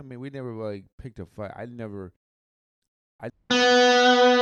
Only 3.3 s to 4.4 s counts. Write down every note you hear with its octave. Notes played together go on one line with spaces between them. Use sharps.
B3